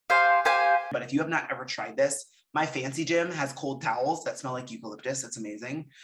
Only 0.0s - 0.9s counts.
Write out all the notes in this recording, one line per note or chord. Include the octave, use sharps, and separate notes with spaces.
G4 C5 F5 G#5
G4 C5 F5 G#5